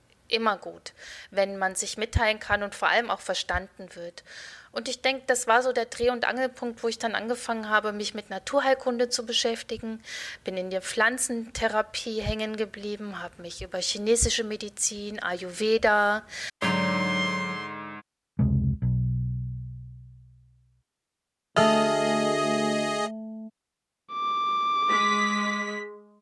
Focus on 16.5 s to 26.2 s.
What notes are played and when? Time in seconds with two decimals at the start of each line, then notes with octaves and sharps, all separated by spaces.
16.62 G#2 D3 F#3 D#4 C#5 C6
18.39 F1 C#2 C3 G#3
18.82 B1
21.56 D2 A3 G#4 D#5 E5 F6
24.13 D6
24.88 G#3 B6